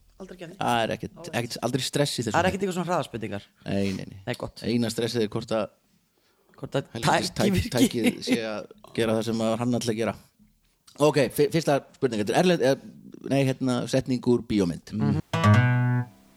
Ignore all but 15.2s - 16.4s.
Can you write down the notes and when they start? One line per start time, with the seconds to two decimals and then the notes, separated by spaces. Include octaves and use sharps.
15.33 E3
15.44 G#2
15.54 B2